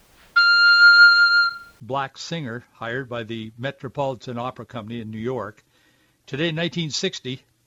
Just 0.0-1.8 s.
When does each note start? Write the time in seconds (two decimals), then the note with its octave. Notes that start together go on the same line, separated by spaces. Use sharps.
0.36 F6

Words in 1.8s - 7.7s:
black singer hired by the Metropolitan Opera Company in New York. Today, in 1960,